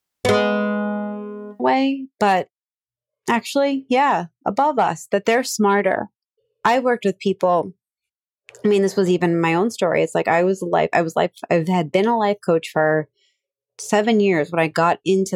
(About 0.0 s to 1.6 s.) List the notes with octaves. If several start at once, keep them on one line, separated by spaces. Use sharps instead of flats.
G#3 B3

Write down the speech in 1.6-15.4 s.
way, but actually, yeah, above us, that they're smarter. I worked with people. I mean, this was even my own story. It's like I was life, I was life, I had been a life coach for seven years when I got into